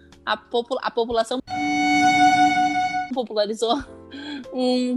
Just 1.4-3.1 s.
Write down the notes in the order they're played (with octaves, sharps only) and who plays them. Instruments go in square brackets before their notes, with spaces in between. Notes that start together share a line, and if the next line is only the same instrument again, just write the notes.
[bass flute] D4 [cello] F#5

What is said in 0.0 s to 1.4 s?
a, popu- a população